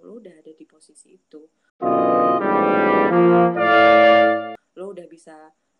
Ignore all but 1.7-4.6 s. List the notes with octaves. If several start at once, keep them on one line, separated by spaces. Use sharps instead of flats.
F#2 B2 D3 E3 F4 D#5
A1 G#2 B2 F3 G3
F3 A#3
A2 D5 F5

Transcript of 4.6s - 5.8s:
Lo udah bisa